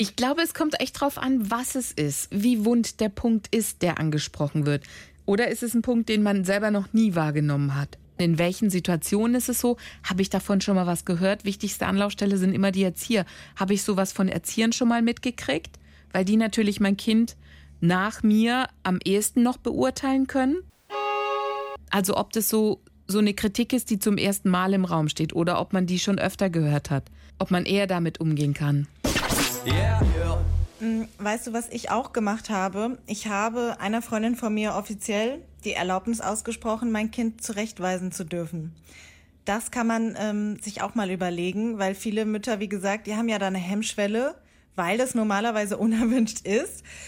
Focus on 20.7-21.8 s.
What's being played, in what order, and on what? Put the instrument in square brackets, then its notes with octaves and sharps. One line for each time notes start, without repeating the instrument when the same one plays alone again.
[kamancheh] G#4 C#5